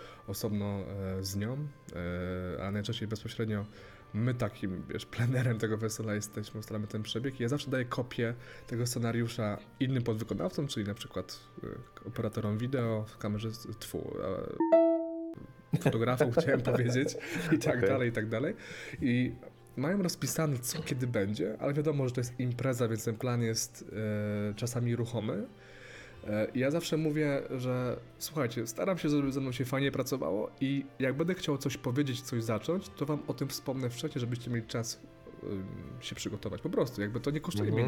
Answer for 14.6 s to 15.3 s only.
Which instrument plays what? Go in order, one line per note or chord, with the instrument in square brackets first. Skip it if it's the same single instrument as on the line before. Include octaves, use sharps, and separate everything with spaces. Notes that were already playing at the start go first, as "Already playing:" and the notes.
Already playing: [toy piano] E4
[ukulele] E5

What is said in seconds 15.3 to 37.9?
fotografom chciałem powiedzieć i tak Okej. dalej, i tak dalej. I mają rozpisane co kiedy będzie, ale wiadomo, że to jest impreza, więc ten plan jest e, czasami ruchomy. E, Ja zawsze mówię, że słuchajcie, staram się, żeby ze mną się fajnie pracowało i jak będę chciał coś powiedzieć, coś zacząć, to wam o tym wspomnę wcześniej, żebyście mieli czas się przygotować. Po prostu, jakby to nie kosztuje Mhm.